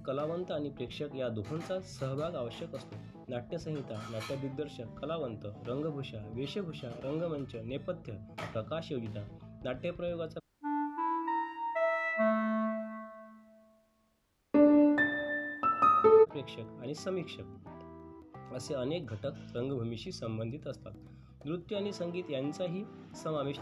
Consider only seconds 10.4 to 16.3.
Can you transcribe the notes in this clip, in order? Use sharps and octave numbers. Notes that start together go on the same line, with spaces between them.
D4
E4
A#5
E5
A3
D4
A6
E6
D#6
A4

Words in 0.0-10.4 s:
कलावंत आणि प्रेक्षक या दोहोंचा सहभाग आवश्यक असतो. नाट्यसंहिता नाट्यदिग्दर्शक कलावंत रंगभूषा वेशभूषा रंगमंच नेपथ्य प्रकाश योजना नाट्यप्रयोगाचा